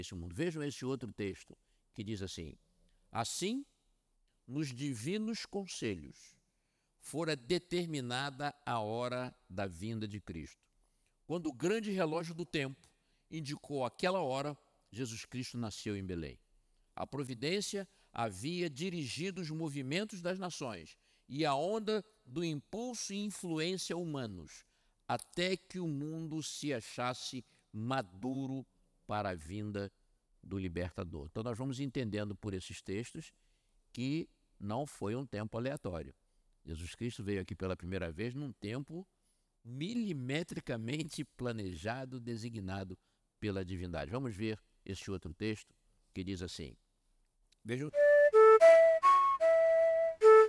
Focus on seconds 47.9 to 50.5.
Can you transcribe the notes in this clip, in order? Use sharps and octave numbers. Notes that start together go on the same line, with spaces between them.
D5
A4
E5
C#6
E5
A4